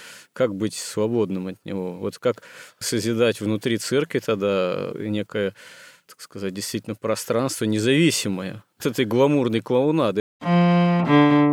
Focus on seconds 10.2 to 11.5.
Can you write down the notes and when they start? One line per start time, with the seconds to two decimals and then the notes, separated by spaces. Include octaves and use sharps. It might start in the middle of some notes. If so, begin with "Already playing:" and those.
10.43 F3
11.06 D3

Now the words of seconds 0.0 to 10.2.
как быть свободным от него? Вот как созидать внутри церкви тогда некое так сказать, действительно пространство независимое. От этой гламурной клоунады.